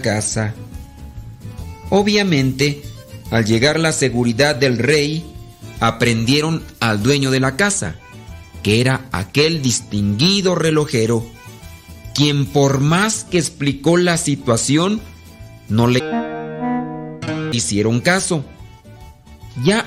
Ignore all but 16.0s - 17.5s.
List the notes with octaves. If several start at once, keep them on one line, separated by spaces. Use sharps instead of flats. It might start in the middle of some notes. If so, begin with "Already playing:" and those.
Already playing: D#3
A#3
B3
E3
D#3 D#4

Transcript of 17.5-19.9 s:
hicieron caso. Ya